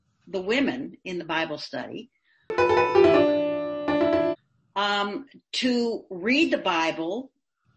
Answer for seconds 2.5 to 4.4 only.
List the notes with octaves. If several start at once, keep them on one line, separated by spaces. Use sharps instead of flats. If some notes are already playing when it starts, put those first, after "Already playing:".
Already playing: A4
B4
A4
B4
G4
E4
D4
D4
E4
E4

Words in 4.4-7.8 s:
um, to read the Bible